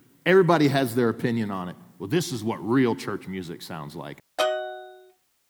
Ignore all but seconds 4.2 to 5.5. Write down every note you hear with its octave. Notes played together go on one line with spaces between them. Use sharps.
F#4 D#5 F#5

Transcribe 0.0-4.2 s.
Everybody has their opinion on it. Well, this is what real church music sounds like.